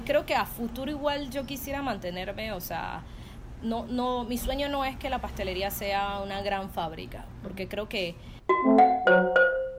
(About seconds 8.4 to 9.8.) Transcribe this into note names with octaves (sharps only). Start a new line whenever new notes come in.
F#4
A3 C4
F#5
F#3 C5
C5